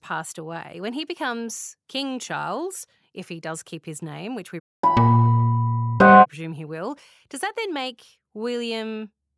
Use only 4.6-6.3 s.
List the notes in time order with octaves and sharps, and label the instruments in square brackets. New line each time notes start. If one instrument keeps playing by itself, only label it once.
[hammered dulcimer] B5
[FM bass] A#2
[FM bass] G3 [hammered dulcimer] C5 D#5 F#5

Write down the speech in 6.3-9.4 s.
presume he will, does that then make William